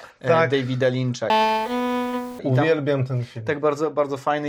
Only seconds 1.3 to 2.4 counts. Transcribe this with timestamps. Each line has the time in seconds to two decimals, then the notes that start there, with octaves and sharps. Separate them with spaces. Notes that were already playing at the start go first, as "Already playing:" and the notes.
Already playing: A3
1.68 B3